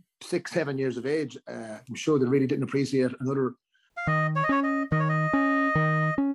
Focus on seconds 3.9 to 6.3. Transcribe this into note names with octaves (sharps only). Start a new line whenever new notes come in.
F5
D#3 D#5
C#5
D#5
C#4 C#5
D#5
D#3 D#5
C#5
D#5
C#4
D#3
C#4